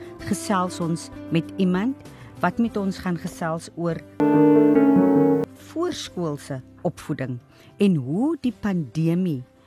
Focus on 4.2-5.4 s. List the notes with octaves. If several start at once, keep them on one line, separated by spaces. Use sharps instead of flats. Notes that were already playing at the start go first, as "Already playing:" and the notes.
Already playing: D#3 A3 D4
D#3
A3
A3 C#4
F#3
D#3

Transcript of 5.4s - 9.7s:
voorskoolse opvoeding en hoe die pandemie